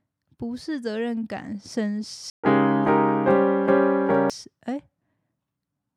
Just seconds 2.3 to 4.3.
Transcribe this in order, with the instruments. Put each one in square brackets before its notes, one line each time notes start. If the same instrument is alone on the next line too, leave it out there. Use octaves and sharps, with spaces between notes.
[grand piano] C#3 G#3 D#4 G4 A#4
C#3 G#3 D#4 G4 A#4
G3 C#4 G4 C5
G3 C#4 G4 C5
C#3 G3 C#4 G4 A#4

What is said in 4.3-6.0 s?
哎。